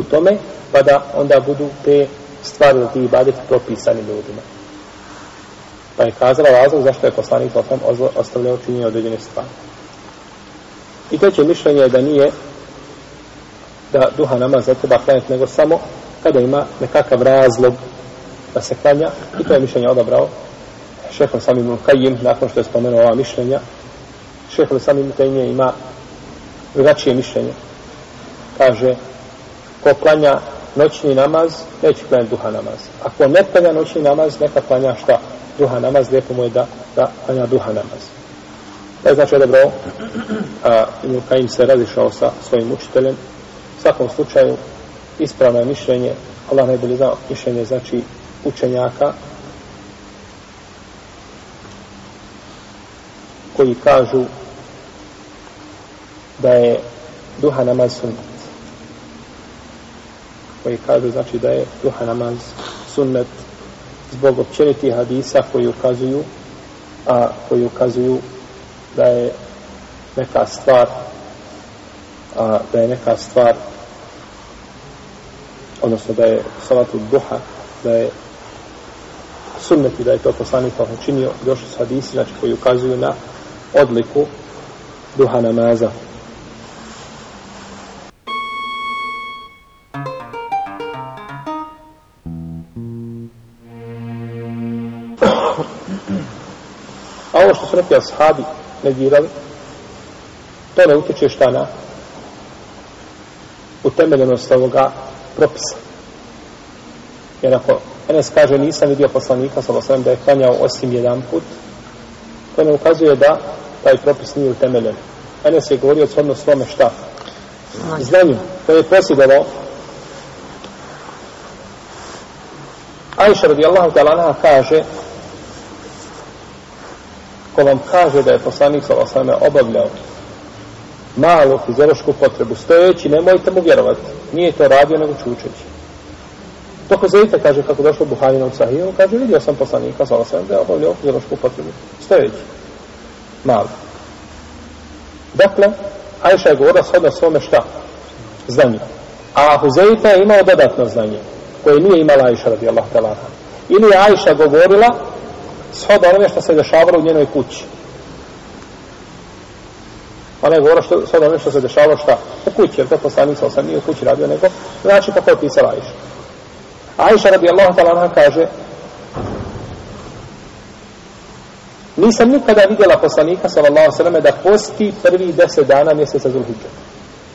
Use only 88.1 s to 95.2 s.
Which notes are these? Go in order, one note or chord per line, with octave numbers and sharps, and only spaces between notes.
C#6
C#3
C5
A#2
A#4
G5
G2
A#4
C3
G#3
C#3
D#4
E2
A#2
A#2 A#3